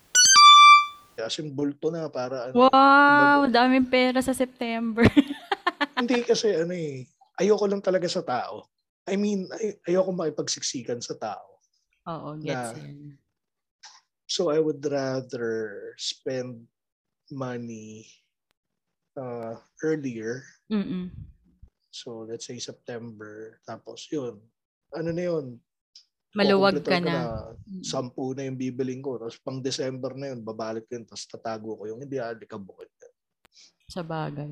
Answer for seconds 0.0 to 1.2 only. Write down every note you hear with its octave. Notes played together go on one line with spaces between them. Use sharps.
F#6
G6
D6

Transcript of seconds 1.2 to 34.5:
as in bulto na para ano. Wow! Kumbaga, daming pera sa September. hindi kasi ano eh, ayoko lang talaga sa tao. I mean, ay, ayoko makipagsiksikan sa tao. Oo, gets na, So I would rather spend money uh, earlier. Mm-mm. So, let's say September. Tapos, yun. Ano na yun? Maluwag ka na. na. Sampu na yung bibiling ko. Tapos pang December na yun, babalik ko yun. Tapos tatago ko yung hindi alikabukit. Sa bagay,